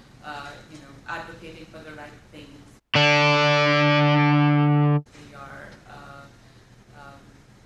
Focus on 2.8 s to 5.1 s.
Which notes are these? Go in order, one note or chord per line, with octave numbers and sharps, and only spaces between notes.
D3 D4